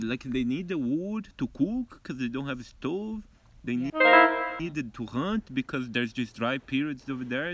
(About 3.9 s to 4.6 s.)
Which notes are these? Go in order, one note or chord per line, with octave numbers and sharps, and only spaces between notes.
A#3 D#4 E4 A#4 C5